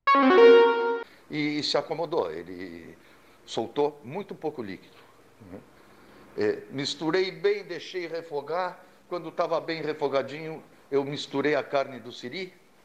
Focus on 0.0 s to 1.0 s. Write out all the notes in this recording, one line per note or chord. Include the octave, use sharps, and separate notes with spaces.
C#5
C#4
C4
F#4
A#4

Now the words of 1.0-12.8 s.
e, e se acomodou. Ele soltou muito pouco líquido. É, misturei bem, deixei refogar. Quando estava bem refogadinho, eu misturei a carne do siri